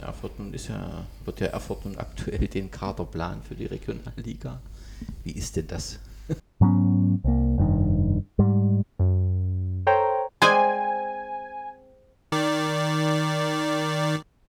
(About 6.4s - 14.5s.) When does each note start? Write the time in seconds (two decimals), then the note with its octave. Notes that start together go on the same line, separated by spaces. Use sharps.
6.61 G#2 F#3 B3 C#4
7.24 C2 A#3
7.58 F1 G2 D#3
8.39 G#2 G3
8.99 F#2
9.87 A4 C5 C#5 G5 A#5
10.42 G#3 C4 C5 D5 G#5
12.32 D#3 D5